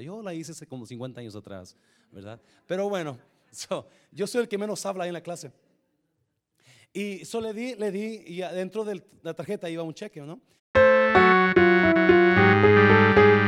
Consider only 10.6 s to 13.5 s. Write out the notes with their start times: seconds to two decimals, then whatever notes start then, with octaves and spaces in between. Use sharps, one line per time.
10.75 A3 C5
11.15 F#3 F#4
11.56 F#3 F4
11.83 E4
11.96 F#3
12.09 F4
12.36 G#2 G4
12.63 G#4
12.76 G3
12.90 A4
13.16 G#2 G#4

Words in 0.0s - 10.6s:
Yo la hice hace como 50 años atrás, ¿verdad? Pero bueno, yo soy el que menos habla ahí en la clase. Y solo le di, le di, y dentro de la tarjeta iba un cheque, ¿no?